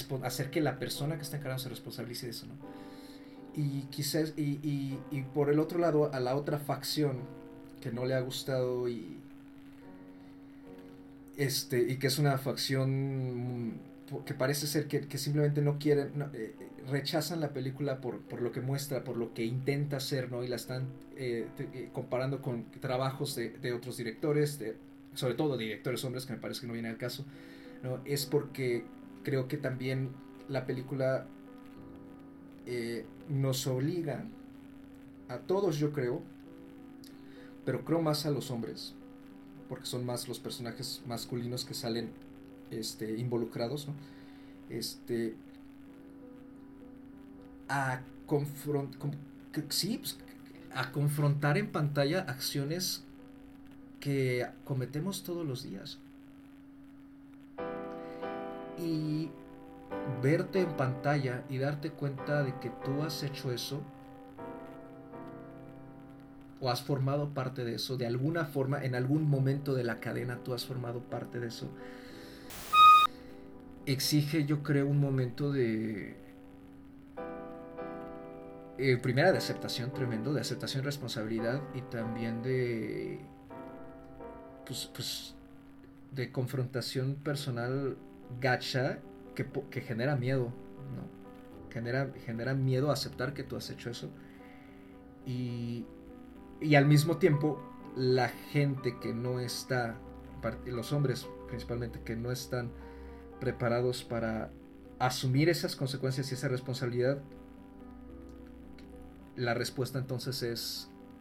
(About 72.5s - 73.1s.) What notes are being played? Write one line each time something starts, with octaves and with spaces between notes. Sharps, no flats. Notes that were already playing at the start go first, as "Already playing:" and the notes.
D#6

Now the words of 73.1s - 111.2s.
exige, yo creo, un momento de... Eh, primera de aceptación tremendo, de aceptación y responsabilidad y también de... Pues, pues de confrontación personal gacha que, que genera miedo, ¿no? Genera, genera miedo aceptar que tú has hecho eso. Y, y al mismo tiempo, la gente que no está, los hombres principalmente, que no están preparados para asumir esas consecuencias y esa responsabilidad, la respuesta entonces es